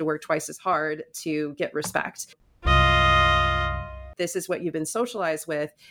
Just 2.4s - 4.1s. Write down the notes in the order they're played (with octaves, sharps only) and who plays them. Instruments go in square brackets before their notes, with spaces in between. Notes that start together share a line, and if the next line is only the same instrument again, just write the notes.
[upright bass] C2 F#2 [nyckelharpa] F4 D#5